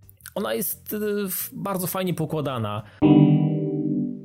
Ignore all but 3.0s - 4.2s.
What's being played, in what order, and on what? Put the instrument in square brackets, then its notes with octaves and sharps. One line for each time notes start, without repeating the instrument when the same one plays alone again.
[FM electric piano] D3 D#3 G3 B3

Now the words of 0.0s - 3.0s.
ona jest e, bardzo fajnie pokładana.